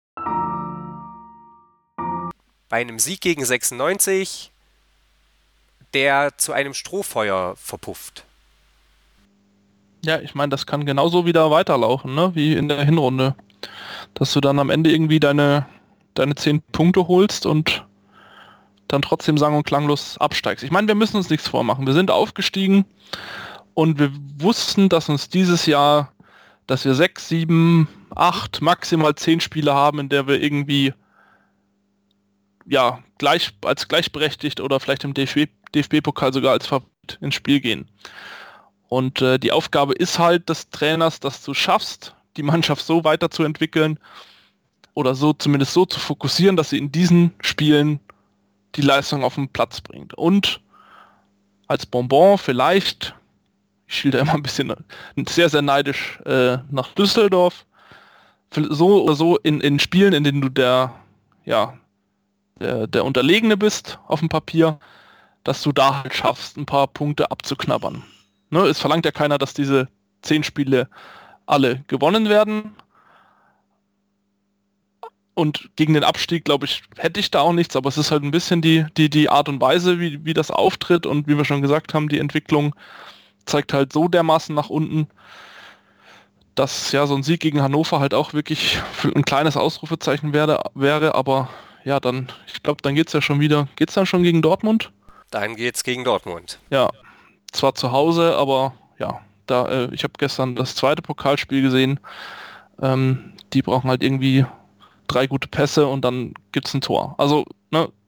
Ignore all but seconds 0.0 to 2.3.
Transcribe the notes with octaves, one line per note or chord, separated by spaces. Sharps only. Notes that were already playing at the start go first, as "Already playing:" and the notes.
E6
D2 D3 F3 A#5 D6
F2 E3 A#5 D6